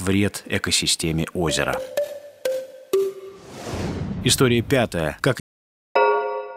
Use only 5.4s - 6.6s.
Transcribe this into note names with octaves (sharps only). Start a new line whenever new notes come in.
G#4 C5 F5 A#5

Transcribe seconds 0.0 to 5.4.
вред экосистеме озера. История пятая. Как